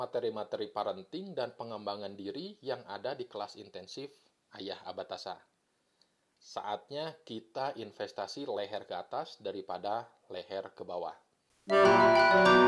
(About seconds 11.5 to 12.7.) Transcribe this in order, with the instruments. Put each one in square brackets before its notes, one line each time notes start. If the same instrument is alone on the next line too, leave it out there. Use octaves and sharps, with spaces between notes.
[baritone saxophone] G3 [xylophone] E5
[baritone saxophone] A#2 [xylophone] G5 B5 F#6
[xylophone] E5
G5 B5 F#6
[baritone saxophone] F#3 [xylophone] D5
[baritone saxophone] B2 [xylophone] A#5 D6 G6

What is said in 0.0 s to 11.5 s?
materi-materi parenting dan pengembangan diri yang ada di kelas intensif Ayah Abatasa. Saatnya kita investasi leher ke atas daripada leher ke bawah.